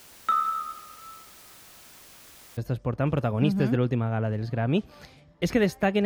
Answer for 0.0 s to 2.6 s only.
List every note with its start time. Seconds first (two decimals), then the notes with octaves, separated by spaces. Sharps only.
0.29 D#6 E6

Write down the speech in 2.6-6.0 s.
estàs portant, protagonistes Mhm. de l'última gala dels Grammy, és que destaquen